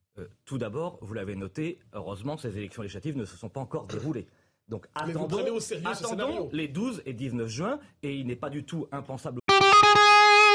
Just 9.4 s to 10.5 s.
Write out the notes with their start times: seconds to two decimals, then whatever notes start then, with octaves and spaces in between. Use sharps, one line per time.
9.49 G4
9.61 G4
9.72 G#4
9.83 G#4
9.95 G#4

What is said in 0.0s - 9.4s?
Euh, tout d'abord, vous l'avez noté, heureusement, ces élections législatives ne se sont pas encore déroulées. Donc attendons, attendons les 12 et 19 juin, et il n'est pas du tout impensable